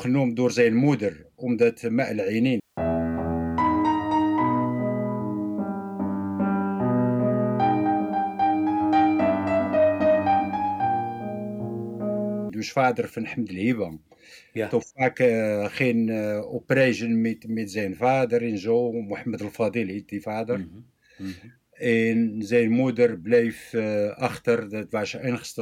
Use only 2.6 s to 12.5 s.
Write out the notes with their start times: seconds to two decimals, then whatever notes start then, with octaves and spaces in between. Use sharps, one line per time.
2.77 E2 E5
3.18 E2
3.58 G#2 B5
3.85 A#5
3.99 G#2
4.11 A#5
4.38 B2 B5
4.79 G#3
5.19 G#2
5.58 G3
5.99 G2
6.40 G3
6.80 B2
7.19 G#3
7.60 G#2 G5
7.86 G5
8.00 G3
8.13 G5
8.39 G#2 G5
8.67 G#5
8.80 G#2
8.93 G5
9.19 G2 E5
9.47 E5
9.60 G2
9.73 D#5
10.00 G2 D#5
10.26 G5
10.40 G2
10.53 G#5
10.80 A#2 G5
11.20 G#3
11.60 A#2
12.00 G#3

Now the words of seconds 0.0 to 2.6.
genoemd door zijn moeder, omdat Ma'al